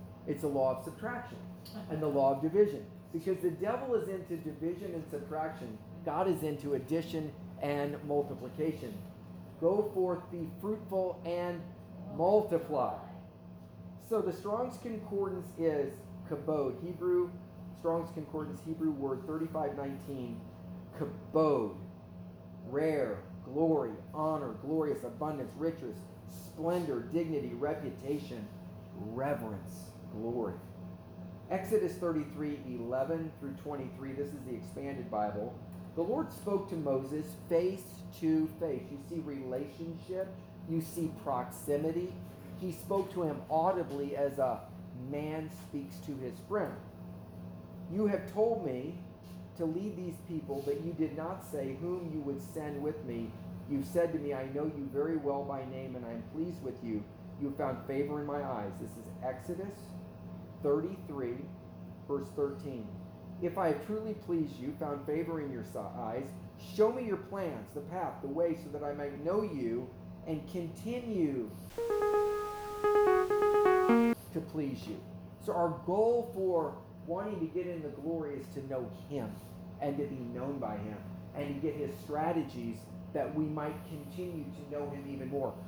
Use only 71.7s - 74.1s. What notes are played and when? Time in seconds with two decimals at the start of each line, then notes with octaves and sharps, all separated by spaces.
71.78 A#4
71.90 G#4
72.02 G#4
72.14 G#4
72.84 G#4
72.95 G#4
73.07 F#4
73.30 G#4
73.42 G#4
73.54 G#4
73.65 F#4
73.89 A#3